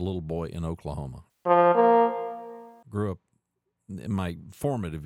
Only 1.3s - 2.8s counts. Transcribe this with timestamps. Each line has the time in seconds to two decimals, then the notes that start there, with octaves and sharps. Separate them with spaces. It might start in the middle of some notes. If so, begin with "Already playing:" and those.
1.46 F3
1.75 A#3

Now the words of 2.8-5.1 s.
grew up in my formative